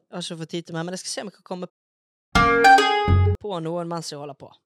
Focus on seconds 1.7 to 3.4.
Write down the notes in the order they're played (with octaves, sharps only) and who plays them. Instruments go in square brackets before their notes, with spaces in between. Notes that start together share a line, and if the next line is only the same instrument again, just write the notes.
[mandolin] A#3 [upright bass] C#4
[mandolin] G5
G#4
[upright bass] F#2 F#3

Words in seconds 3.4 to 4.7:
på noen mens jeg holder på.